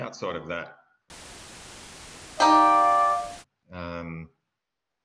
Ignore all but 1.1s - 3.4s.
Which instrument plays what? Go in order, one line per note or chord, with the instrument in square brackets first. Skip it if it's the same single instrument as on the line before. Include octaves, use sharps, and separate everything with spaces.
[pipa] D#4 G4 [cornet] D5 [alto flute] F5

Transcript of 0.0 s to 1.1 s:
outside of that,